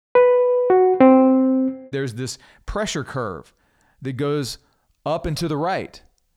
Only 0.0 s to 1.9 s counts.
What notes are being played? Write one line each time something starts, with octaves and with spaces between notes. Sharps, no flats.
B4
F#4
C4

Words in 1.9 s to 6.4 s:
There's this pressure curve that goes up and to the right.